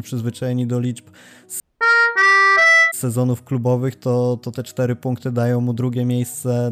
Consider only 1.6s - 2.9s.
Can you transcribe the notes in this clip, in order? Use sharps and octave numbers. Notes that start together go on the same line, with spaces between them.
A#4
G4
E5